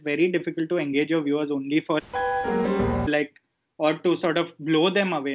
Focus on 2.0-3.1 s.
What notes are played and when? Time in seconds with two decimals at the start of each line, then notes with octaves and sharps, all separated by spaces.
2.13 B4 G5 G#6
2.44 F#3 G#3 A#3 A#4
2.64 G3 C#4 C5
2.79 D#1 A#1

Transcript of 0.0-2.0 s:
very difficult to engage your viewers only for